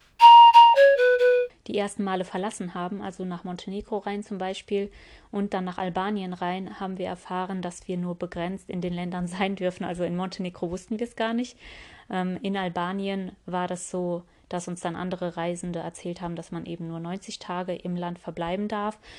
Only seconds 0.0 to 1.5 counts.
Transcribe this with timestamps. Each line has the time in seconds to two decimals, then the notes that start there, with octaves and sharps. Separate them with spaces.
0.20 A#5
0.53 A#5
0.75 C#5
0.97 B4
1.19 B4